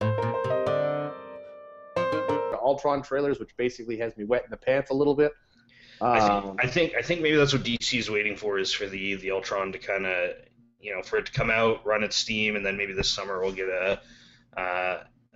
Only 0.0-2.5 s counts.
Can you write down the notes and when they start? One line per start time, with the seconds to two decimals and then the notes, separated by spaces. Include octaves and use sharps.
0.01 A2 C5
0.18 A#2 A#4
0.34 C5
0.44 C3
0.50 D#5
0.66 D3 D5
1.96 F3 C5
2.12 D#3
2.28 D3 A#4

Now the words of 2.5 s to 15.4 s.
of Ultron trailers, which basically has me wet in the pants a little bit. I, think, um, I think I think maybe that's what DC is waiting for is for the the Ultron to kind of you know for it to come out, run its steam, and then maybe this summer we'll get a uh,